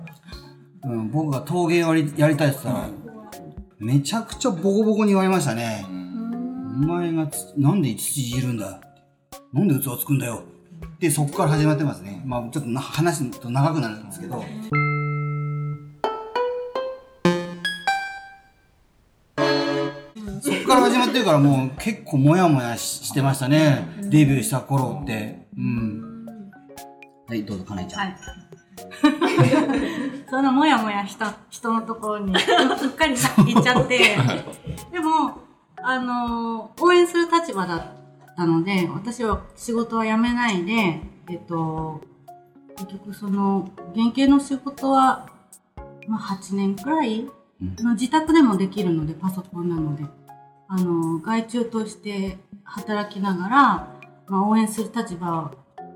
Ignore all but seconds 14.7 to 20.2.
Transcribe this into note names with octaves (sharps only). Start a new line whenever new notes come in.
D3 E6 C7
A4
B4
C5
F3
G#6
G5
C#3 E4